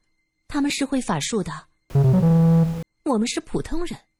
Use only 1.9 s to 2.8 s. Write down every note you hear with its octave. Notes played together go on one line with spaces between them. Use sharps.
C#3
C3
F#3
E3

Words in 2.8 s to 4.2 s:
我们是普通人，